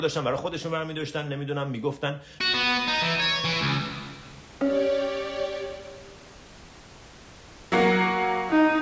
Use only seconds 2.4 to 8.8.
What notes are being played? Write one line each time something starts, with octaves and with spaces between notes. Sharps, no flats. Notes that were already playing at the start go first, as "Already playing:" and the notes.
F#4
B3
D#4
E3
C#5
E3
C#2
C#4 G4 C#5 D5
F#3 A#3 F#4
D#4